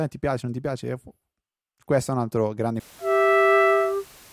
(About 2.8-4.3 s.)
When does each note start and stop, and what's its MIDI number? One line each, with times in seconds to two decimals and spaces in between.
3.02 3.99 67
3.02 3.89 76